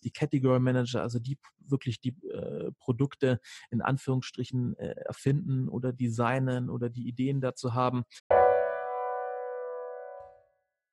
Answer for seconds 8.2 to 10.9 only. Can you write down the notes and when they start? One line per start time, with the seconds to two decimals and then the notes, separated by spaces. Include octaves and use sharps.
8.30 B4 C#5 D5 E5 F#5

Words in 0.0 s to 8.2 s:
Die Category Manager, also die wirklich die äh, Produkte in Anführungsstrichen äh, erfinden oder designen oder die Ideen dazu haben.